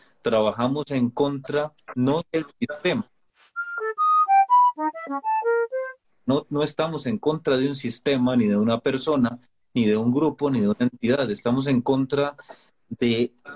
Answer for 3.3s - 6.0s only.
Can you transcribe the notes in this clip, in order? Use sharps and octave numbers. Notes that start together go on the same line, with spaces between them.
F6
A4
D#6
G5
B5
D#4
E5
C#4
A5
A#4
C5